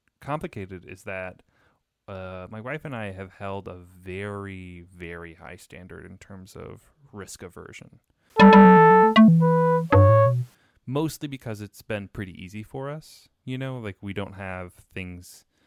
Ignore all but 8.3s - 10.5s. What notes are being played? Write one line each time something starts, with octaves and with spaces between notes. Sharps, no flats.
G3 A4
G3
F#3
E3
F#3
A3
A3
E3
B4
G2 C#5
A2
B2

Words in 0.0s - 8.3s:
complicated is that uh, my wife and I have held a very, very high standard in terms of risk aversion.